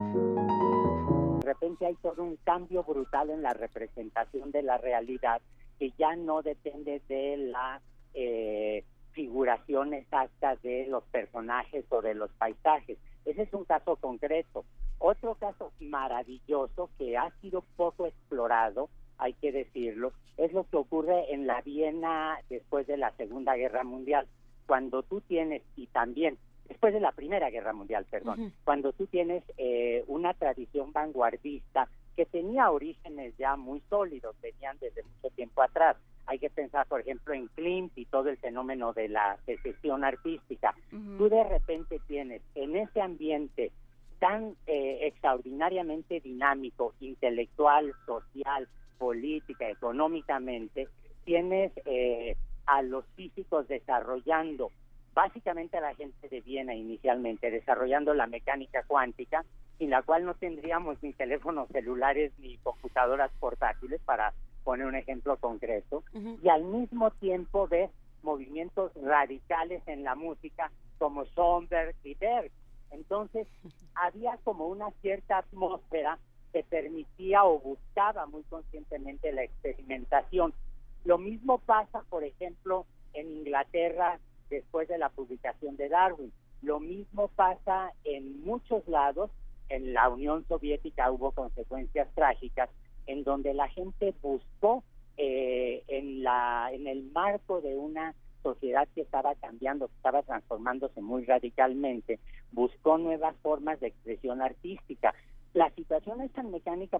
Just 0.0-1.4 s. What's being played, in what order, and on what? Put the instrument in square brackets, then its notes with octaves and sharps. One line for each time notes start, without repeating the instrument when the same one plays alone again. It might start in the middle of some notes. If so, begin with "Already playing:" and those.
Already playing: [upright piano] G#2 A#5
F#3 A#3
G#2 G#5
A#5
F#3 A#3 B5
B5
E2
C#3 E3